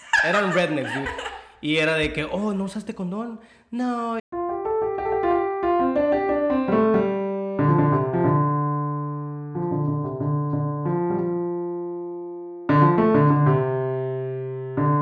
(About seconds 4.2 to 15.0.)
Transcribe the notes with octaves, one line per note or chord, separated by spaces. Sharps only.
F4
G4
A4
G4
G4
A4
G4
F4
G4
F4
C4
D4
G4
D4
C4
G3
A3
G3
D3
F3
D3
C3
F3
D3
F3
D3
D3
C3
D3
D3
F3
G3
F3
D3
F3
A3
D3
D3
C3
D3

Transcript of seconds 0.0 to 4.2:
Eran rednecks, dude. Y era de que, oh, ¿no usaste condón? No.